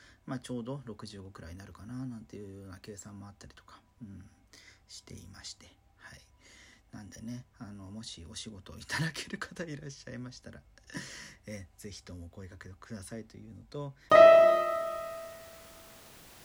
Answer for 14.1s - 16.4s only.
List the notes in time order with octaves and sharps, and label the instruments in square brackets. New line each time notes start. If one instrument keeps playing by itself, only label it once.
[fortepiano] D#5 E5